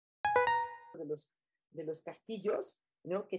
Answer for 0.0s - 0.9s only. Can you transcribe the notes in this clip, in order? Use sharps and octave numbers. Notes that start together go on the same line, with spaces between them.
G#5
B4
A#5